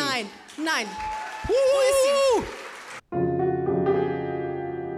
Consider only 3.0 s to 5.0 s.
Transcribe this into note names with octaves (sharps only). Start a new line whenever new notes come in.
F2 C#3 F#3 F4
F#4
F2 C#3 F#3 G4
G4
G#4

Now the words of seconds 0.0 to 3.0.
nein, nein. Huhu.